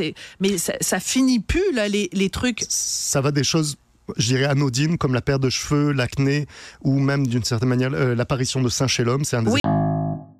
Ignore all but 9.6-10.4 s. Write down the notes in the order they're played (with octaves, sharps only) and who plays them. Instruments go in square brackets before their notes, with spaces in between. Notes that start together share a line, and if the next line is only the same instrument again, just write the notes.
[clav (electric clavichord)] G#1